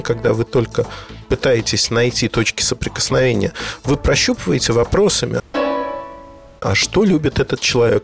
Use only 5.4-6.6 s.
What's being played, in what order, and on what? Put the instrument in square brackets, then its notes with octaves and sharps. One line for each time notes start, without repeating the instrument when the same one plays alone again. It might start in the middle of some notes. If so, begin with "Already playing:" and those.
[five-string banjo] C#4 E4 B4 C#5 D5